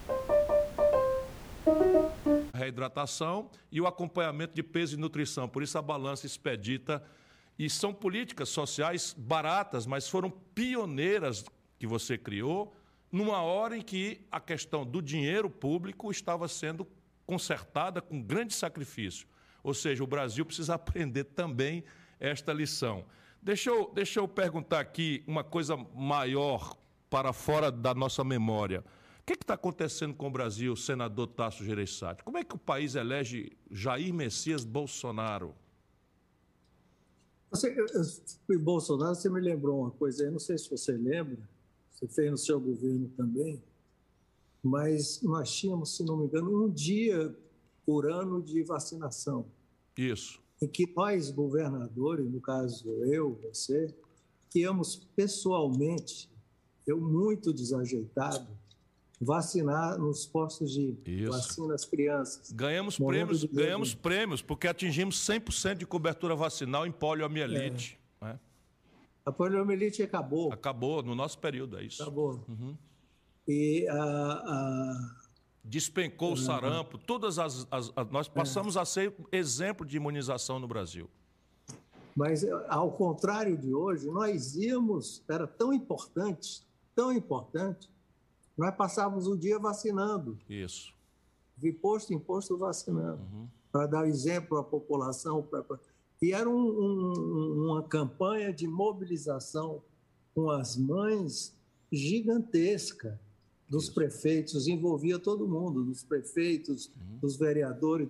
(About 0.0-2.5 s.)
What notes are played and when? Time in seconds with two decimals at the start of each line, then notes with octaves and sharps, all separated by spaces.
0.09 C5
0.29 D5
0.49 D5
0.78 D5
0.93 C5
1.66 D#4
1.80 F#4
1.94 D#4
2.26 D4